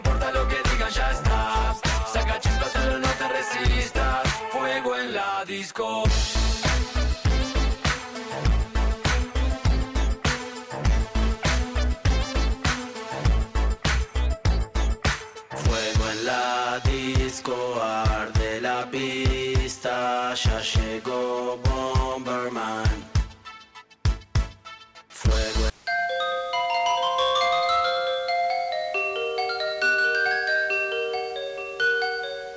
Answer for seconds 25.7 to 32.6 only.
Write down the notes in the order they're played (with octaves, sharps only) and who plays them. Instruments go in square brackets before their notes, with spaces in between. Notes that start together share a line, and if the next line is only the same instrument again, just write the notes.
[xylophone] F5 G6
C5
D#6
C5
F5 B5
F5 A#5
B5
C5
C6
C5 C#6
D6
F5
D#6
F5
E6
C5 F6
C5
F5
F#5
D#5
G4
A#4
F#5
F6
D#5
G4 F#6
F#6
A#4
G6
F#5
G#6
D#5 G6
G4
A#4
F#5
C#5
G4
A#4 F#6
F#5
C#5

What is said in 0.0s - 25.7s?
importa lo que digan, ya estás Saca chispas, solo no te resistas. Fuego en la disco la disco, arde la pista, ya llegó Bomberman. Fuego